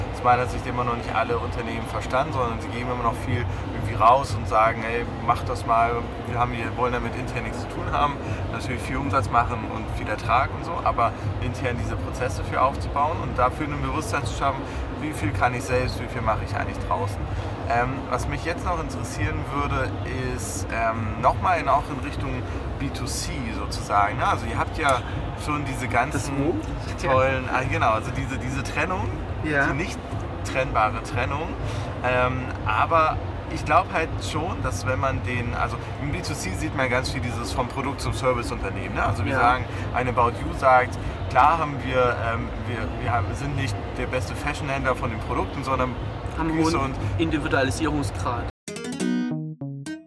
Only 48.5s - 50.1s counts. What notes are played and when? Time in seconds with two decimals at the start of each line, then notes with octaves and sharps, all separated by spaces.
48.68 G#3
48.76 A#3
48.84 B3
48.92 C#4
49.00 F#3 B3 D#4
49.31 D#3
49.61 C#3
49.86 D#4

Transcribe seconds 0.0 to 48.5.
aus meiner Sicht immer noch nicht alle Unternehmen verstanden, sondern sie geben immer noch viel irgendwie raus und sagen, ey, macht das mal, wir haben hier, wollen damit intern nichts zu tun haben, natürlich viel Umsatz machen und viel Ertrag und so, aber intern diese Prozesse für aufzubauen und dafür ein Bewusstsein zu schaffen, wie viel kann ich selbst, wie viel mache ich eigentlich draußen. Ähm, was mich jetzt noch interessieren würde, ist ähm, nochmal in, auch in Richtung B2C sozusagen. Ne? Also ihr habt ja schon diese ganzen tollen, ah, genau, also diese, diese Trennung, Ja. die nicht trennbare Trennung. Ähm, aber ich glaube halt schon, dass wenn man den, also im B2C sieht man ganz viel dieses vom Produkt zum Serviceunternehmen. Ne? Also wir Ja. sagen, eine About You sagt, klar haben wir, ähm, wir, wir haben, sind nicht der beste Fashionhändler von den Produkten, sondern Haben Grüße hohen Individualisierungsgrad.